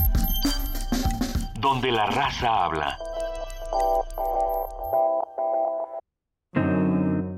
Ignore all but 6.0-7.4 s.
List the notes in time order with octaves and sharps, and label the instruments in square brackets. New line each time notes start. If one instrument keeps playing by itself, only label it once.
[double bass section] F#2 [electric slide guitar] D3 C4 D#4